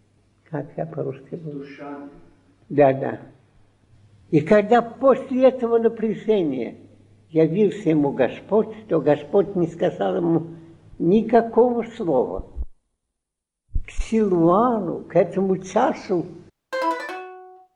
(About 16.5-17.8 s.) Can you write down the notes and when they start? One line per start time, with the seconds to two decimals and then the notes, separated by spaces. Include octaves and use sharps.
16.73 C5
16.82 E4
16.91 B4
17.00 D5
17.09 F#4